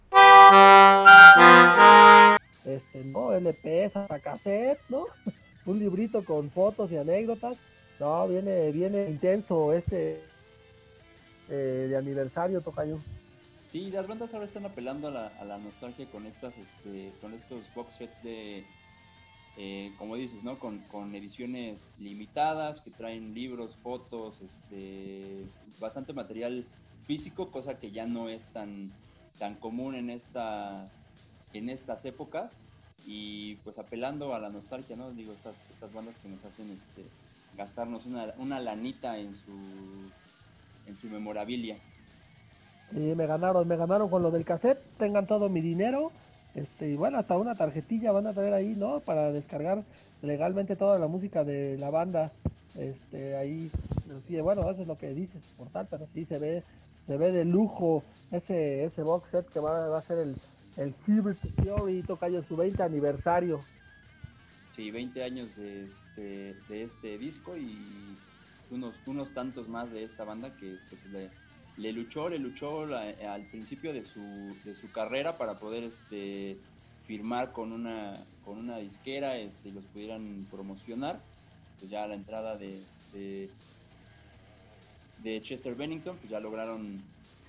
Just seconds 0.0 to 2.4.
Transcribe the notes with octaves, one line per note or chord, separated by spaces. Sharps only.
G4 B4
G3
G5 F6
F3 B3
G#3 A#4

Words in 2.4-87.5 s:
este, ¿no? LPs hasta cassette, ¿no? Un librito con fotos y anécdotas. No, viene, viene intenso este eh, de aniversario, Tocayo. Sí, las bandas ahora están apelando a la, nostalgia con estas, este, con estos box sets de, eh, como dices, ¿no? Con, ediciones limitadas que traen libros, fotos, este, bastante material físico, cosa que ya no es tan, tan común en estas, en estas épocas. Y pues apelando a la nostalgia, ¿no? Digo, estas, estas bandas que nos hacen este, gastarnos una, una lanita en su en su memorabilia. Y me ganaron, me ganaron con lo del cassette, tengan todo mi dinero, este, y bueno, hasta una tarjetilla van a tener ahí, ¿no? Para descargar legalmente toda la música de la banda. Este, ahí, sí, bueno, eso es lo que dices, por tal, pero sí se ve, se ve de lujo ese, ese box set que va, a ser el, el Silver Theory Tocayo su 20 aniversario. Sí, 20 años de este, de este disco y unos, unos tantos más de esta banda que este, pues, le, luchó, le luchó al principio de su, de su carrera para poder este, firmar con una, con una disquera este, y los pudieran promocionar. Pues ya a la entrada de, este, de Chester Bennington, pues ya lograron